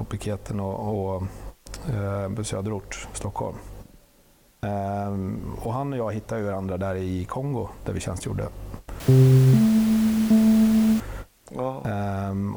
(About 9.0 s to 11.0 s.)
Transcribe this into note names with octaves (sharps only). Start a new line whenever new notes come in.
C3
A3
A3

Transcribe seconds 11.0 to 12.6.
Um,